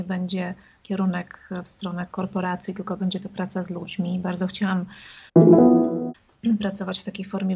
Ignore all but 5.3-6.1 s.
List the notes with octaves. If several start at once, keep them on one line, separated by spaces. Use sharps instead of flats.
E3
A3
F3
E4
B3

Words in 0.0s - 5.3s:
będzie kierunek w stronę korporacji, tylko będzie to praca z ludźmi. Bardzo chciałam